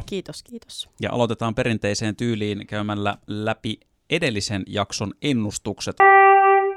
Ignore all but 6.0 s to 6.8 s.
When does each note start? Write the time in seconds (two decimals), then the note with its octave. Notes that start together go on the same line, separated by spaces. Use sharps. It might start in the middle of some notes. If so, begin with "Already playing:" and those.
Already playing: G4